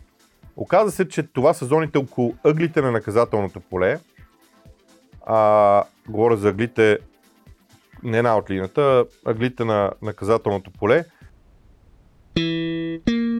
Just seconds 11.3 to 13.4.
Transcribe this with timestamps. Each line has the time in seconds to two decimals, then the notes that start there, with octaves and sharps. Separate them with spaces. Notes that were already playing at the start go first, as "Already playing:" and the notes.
12.36 E3
13.07 A#3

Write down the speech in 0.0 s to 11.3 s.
Оказа се, че това са зоните около ъглите на наказателното поле. А, говоря за ъглите не на аутлината, ъглите на наказателното поле.